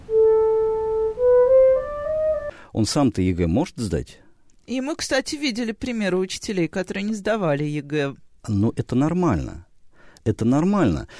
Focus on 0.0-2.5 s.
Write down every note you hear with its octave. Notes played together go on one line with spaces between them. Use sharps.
A4
B4
C5
D5
D#5
D5